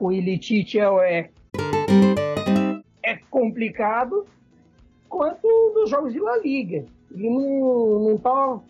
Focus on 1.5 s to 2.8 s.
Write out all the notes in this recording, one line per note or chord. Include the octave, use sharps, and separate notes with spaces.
B4
D3 A#4
A4
G3 C4 D#4 A#4
C5
D3 D5
D#5
G3 C4 D#4
E5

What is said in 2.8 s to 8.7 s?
é complicado, quanto nos jogos de La Liga. Ele não, não tá